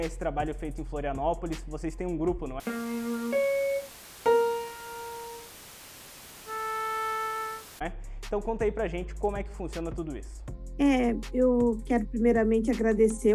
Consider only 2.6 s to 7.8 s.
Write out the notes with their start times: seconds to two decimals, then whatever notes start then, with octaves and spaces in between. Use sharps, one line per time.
2.67 A#3
3.33 C#5
4.26 A#4
6.48 A4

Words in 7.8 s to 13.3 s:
é? Então conta aí pra gente como é que funciona tudo isso. É, eu quero primeiramente agradecer